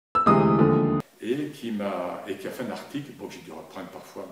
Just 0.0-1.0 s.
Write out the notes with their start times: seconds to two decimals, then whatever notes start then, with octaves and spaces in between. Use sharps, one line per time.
0.15 E6
0.26 D2 C3 E3 G#3 D#6
0.58 D#2 D3 F3